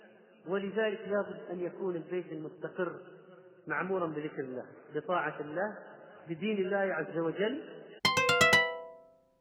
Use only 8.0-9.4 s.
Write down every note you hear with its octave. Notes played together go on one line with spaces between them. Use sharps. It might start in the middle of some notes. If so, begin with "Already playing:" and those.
C6
C5
F5
E5
B5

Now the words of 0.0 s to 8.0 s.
ولذلك لابد أن يكون البيت المستقر معمورا بذكر الله بطاعة الله بدين الله عز وجل